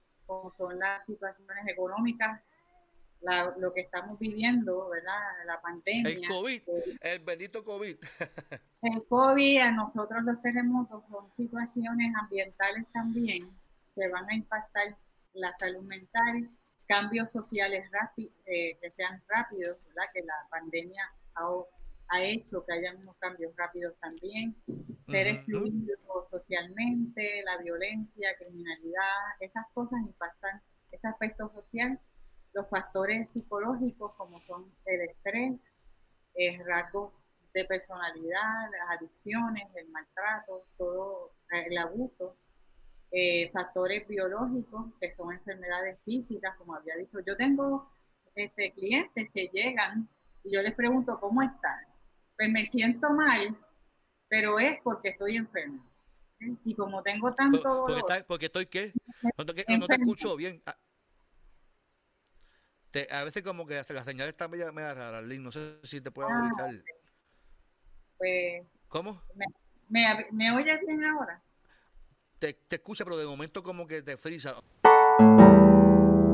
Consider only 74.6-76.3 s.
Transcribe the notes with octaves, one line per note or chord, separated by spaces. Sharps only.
A4 F#5 A#5 B5 C#6 D6
A2
E2 G3 A#5